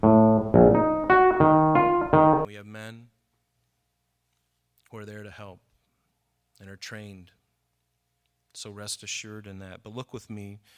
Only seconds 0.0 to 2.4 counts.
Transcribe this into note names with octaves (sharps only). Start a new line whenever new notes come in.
A2
A#1
D#4
F#4
D#3
F4
D#3